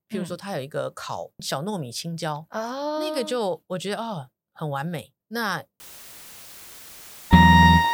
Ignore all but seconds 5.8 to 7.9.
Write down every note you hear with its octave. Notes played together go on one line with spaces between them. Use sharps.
E2 F#3 A#5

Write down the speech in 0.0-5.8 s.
譬如说它有一个烤小糯米青椒，哦、嗯，那个就我觉得哦很完美。那